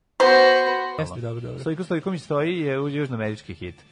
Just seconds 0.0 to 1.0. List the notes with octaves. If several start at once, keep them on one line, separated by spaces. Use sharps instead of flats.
B3 F#4 C5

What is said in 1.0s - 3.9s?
jeste, dobro, dobro. Stojko, Stojko mi stoji je južnoamerički hit.